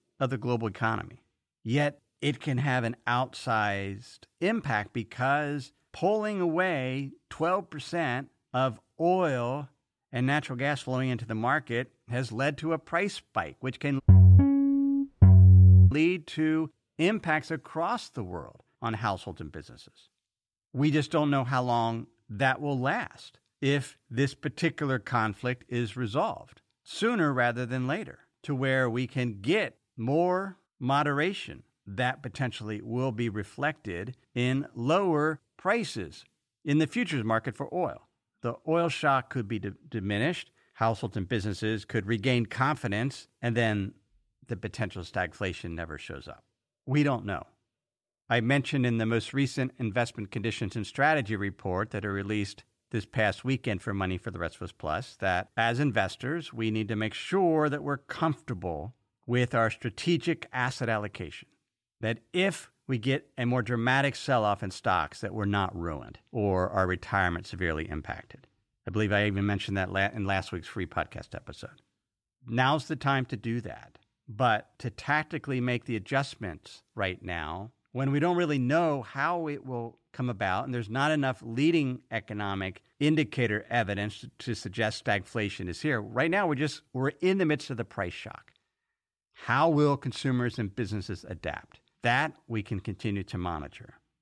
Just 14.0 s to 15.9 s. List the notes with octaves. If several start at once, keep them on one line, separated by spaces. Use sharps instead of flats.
F#2
C#4
F#2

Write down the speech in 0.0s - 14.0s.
of the global economy. Yet it can have an outsized impact because pulling away 12% of oil and natural gas flowing into the market has led to a price spike, which can